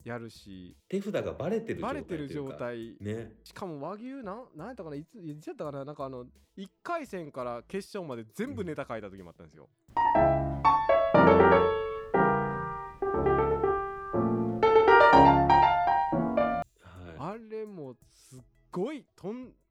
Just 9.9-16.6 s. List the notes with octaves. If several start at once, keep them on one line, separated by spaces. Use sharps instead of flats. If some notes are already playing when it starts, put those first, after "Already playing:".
A#5
A5
C#2 C#3 E3 E5 G5
A5 C#6
C#5 E5
F2 E3 G3 A#4 D5
A4 C#5
G4 A#4
A4 C#5
E2 C#3 G3 C#4 G4 A#4
G4
C#2 C#3 F3 C#4 A4
G4
A4
A4
G4
A#2 F3 A3 C#4
A4
A4
G4 A#4
A#4 D5
C#2 C#3 F3 C#4 G5 A#5
F5 A5
G5 A#5
F5 A5
G5 A#5
E2 E3 A#3 C#4
D5 F5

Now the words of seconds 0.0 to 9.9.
やるし手札がバレてる状バ態レてる状。態。ね。しかも和牛なんなんやったかないついつやったかななんかあの 1回戦から決勝まで全部ネタ書いた時もあったんですよ、